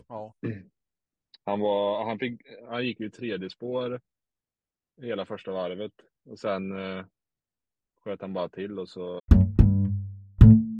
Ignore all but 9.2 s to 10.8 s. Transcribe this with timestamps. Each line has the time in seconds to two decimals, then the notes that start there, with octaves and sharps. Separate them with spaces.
9.31 F#2
9.59 G2
10.41 A2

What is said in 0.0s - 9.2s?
Ja. Han, var, han, fick, han gick ju i tredje spår hela första varvet och sen eh, sköt han bara till och så